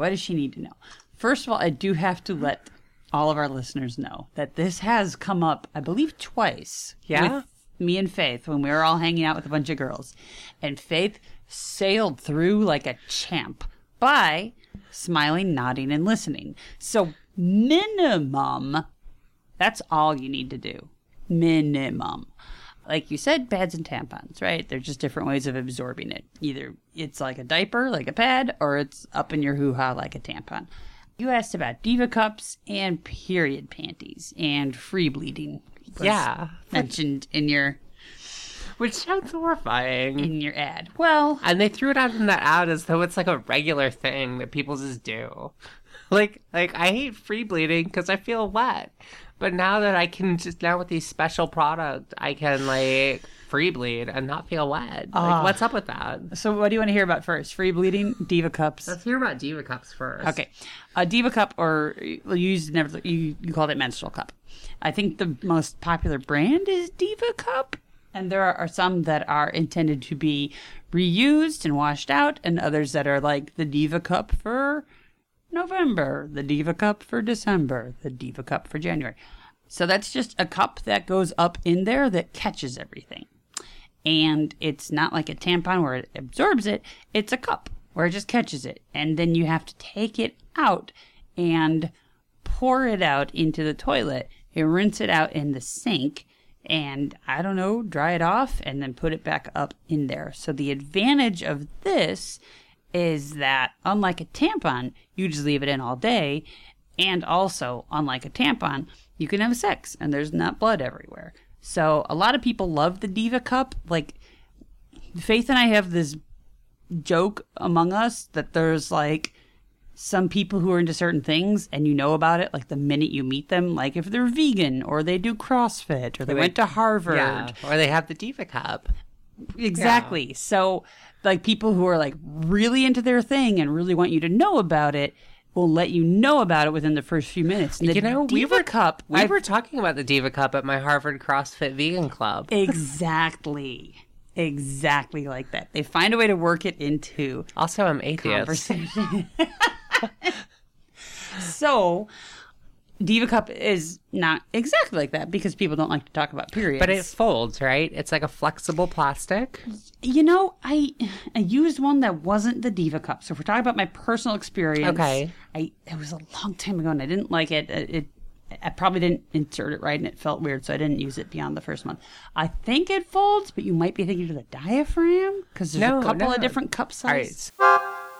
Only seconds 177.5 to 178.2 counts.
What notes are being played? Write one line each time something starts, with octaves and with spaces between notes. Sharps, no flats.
G4 C5 F5 G#5